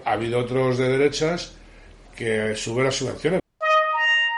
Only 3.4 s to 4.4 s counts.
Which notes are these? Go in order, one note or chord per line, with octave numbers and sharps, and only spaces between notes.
D#5
A#5